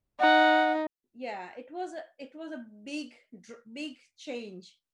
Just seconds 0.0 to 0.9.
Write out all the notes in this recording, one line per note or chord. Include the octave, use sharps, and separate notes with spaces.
D#4 F#5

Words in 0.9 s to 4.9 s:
yeah it was a it was a big big change.